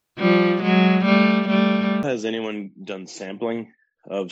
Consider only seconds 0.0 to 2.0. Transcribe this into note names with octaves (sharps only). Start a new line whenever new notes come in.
F3 G3
F#3 G#3
G3 A3
G3 A3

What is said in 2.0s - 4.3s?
has anyone done sampling of